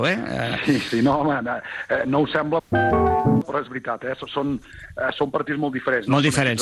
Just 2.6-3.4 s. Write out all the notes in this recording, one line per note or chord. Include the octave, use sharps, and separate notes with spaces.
G#2 B3 F4 D#5 G5 G6
E2 A#3 G4 A4 F#5 C#6
F#5 A5
A2 C3 D#3 A3 C#4 A4